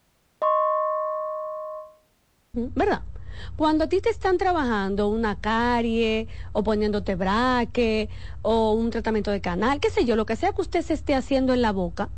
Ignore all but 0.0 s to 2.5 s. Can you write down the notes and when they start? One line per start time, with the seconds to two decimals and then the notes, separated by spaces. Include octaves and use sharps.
0.42 D#5 C6 C#6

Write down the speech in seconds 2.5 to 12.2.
¿verdad? Cuando a ti te están trabajando una carie o poniéndote braque o un tratamiento de canal, qué sé yo, lo que sea que usted se esté haciendo en la boca